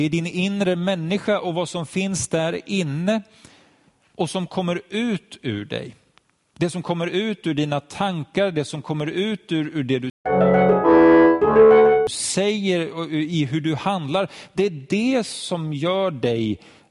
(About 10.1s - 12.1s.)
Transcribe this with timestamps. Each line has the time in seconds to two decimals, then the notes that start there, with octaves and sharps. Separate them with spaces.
10.26 D2 C#3 F#3 F#5
10.41 E5
10.54 F#5
10.69 G#4
10.83 E2 D3 A3 E4
11.42 D2 D3 A3 G#4
11.56 A4
11.71 F#5
11.85 F#5